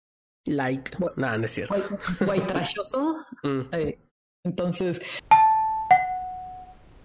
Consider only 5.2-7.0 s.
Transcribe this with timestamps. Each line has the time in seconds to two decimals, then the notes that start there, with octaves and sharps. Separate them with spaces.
5.31 A5
5.91 F#5